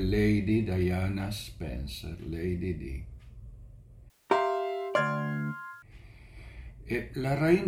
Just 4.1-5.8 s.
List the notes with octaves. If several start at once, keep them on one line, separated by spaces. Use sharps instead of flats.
G4 E5 F5 A#5 C6
D2 D5 C6 F6 G#6